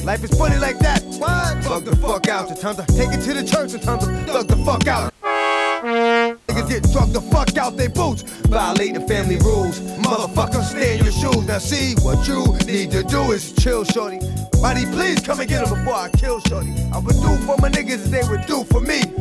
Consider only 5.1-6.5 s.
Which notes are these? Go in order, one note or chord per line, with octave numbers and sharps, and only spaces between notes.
E4 G#4 C#5 G5 C#6
A#3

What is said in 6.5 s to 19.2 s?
Niggas get drunk the fuck out their boots. Violate the family rules. Motherfucker, stay in your shoes. Now see, what you need to do is chill, shorty. Buddy, please come and get him before I kill shorty. I would do for my niggas as they would do for me.